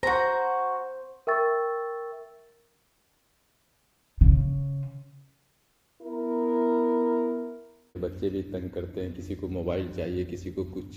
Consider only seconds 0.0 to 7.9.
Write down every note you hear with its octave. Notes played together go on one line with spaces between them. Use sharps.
F#4 C5 A#5
A#4 E5 G5 C#6 E6 A6
C#3
B3 E4 A#4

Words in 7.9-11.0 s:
बच्चे भी तंग करते हैं। किसी को मोबाइल चाहिए, किसी को कुछ